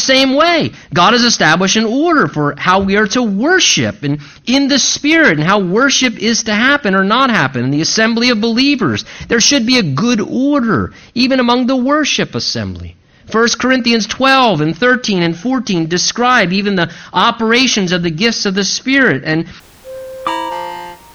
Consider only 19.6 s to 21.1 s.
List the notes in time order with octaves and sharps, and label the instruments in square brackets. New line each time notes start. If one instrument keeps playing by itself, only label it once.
[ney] C5
[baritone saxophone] E4 [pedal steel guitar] A#5 D6
[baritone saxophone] F3